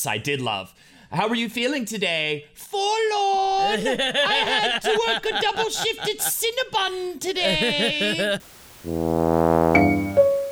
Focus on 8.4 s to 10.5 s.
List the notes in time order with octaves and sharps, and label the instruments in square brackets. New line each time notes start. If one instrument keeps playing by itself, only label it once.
[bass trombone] E2
[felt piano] G2 F5 C#7
C#5